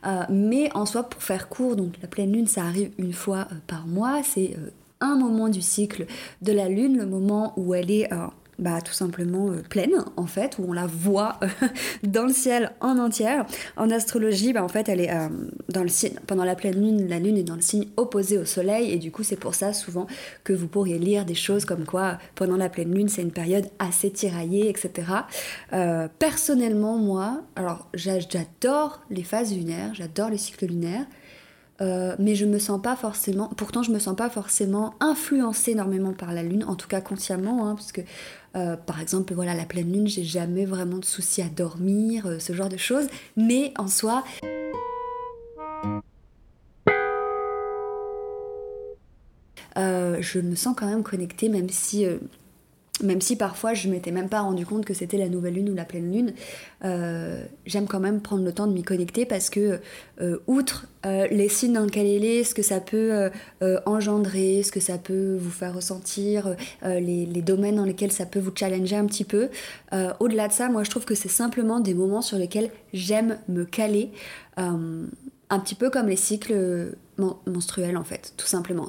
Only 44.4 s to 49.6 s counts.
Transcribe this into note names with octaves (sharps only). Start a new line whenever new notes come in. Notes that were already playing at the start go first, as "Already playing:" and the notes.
D#4 C5
A#4 B4
D#4
G#2
G#4 B4 F#5 G5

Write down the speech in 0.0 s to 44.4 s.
mais en soi pour faire court, donc la pleine lune ça arrive une fois par mois, c'est un moment du cycle de la lune, le moment où elle est bah, tout simplement euh, pleine en fait, où on la voit euh, dans le ciel en entière. En astrologie, bah, en fait, elle est euh, dans le signe, pendant la pleine lune, la lune est dans le signe opposé au soleil, et du coup, c'est pour ça souvent que vous pourriez lire des choses comme quoi pendant la pleine lune, c'est une période assez tiraillée, etc. personnellement, moi, alors j'adore les phases lunaires, j'adore les cycles lunaires. Mais je me sens pas forcément, pourtant je me sens pas forcément influencée énormément par la lune, en tout cas consciemment, hein, parce que euh, par exemple voilà la pleine lune, j'ai jamais vraiment de soucis à dormir, euh, ce genre de choses, mais en soi